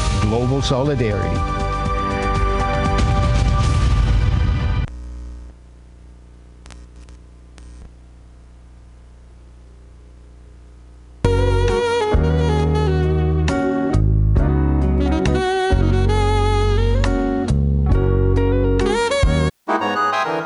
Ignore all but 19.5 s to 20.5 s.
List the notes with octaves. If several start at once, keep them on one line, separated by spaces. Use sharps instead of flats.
G#3 A#3 D#4 E4 F#4 G4
G#2 B3 C#5 A#5
G#4 F#6
E5 G5 G#5 C6 D#6
D3 E3 A#4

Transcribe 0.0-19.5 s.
global solidarity.